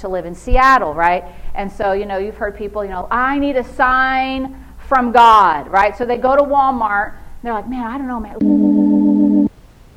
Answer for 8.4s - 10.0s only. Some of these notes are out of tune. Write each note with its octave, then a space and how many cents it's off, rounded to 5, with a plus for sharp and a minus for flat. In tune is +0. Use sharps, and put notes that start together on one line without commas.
G#3 +0 B3 +0 D4 +0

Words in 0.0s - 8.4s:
to live in Seattle, right? And so, you know, you've heard people, you know, I need a sign from God, right? So they go to Walmart. they're like, man, I don't know, man.